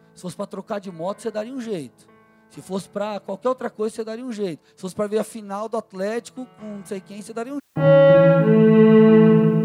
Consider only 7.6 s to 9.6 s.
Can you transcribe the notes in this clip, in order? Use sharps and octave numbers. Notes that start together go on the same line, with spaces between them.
D#3 C#4
E3
A3
E3
D#3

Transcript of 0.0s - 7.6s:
Se fosse para trocar de moto, você daria um jeito. Se fosse para qualquer outra coisa, você daria um jeito. Se fosse para ver a final do Atlético com não sei quem, você daria um